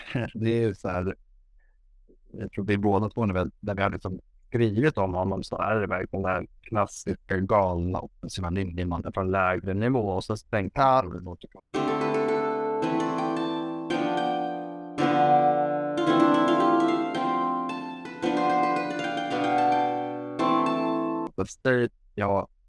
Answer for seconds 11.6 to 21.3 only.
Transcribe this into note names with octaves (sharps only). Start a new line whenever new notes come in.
D3 A3 C4 G4
A4
B4
A4
A4
E3 A3 C4 B4
D5
G5
A5
F3 B3 D4 G5
G5
D3 F3 B3 D4 D5
F4
E3 A3 C4 E4
D4
E4
F4
G4
E5
F5
F3 C4 G5
A5
B4
F3 B3 D4 B4
C5
C5
B4
B4
D5
F5
G5
G5
B2 B3 D4 F5
G5
A5
G5
E3 A3 C4 A5
A5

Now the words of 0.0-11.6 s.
det är ju så här. Jag tror vi båda två, när där vi har liksom skrivit om honom så är det verkligen den klassiska galna offensiva linjemannen från lägre nivå och så tänkte jag mot